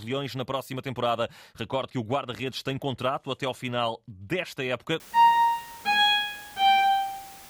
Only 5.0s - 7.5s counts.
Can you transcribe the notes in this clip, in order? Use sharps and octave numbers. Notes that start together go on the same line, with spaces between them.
A#5
G#5
G5